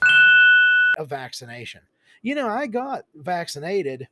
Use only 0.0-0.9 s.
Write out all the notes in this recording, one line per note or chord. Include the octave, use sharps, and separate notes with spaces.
F#6 E7 G7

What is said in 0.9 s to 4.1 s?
a vaccination. You know, I got vaccinated